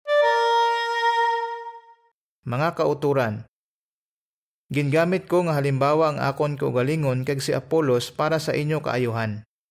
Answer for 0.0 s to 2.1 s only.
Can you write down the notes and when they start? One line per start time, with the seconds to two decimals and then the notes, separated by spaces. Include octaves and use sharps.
0.08 D5
0.23 A#4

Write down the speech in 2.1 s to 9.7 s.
Mga kauturan, Gingamit ko nga halimbawa ang akon kaugalingon kag si Apolos para sa inyo kaayuhan.